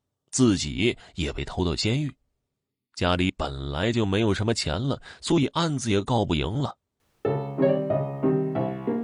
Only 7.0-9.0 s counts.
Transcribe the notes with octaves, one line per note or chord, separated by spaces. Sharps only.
C#2 A4
C3 D#3 G3 C4 C#5
D5
C#2 D#5
C3 D#3 G3 C4
C2 E5
A#3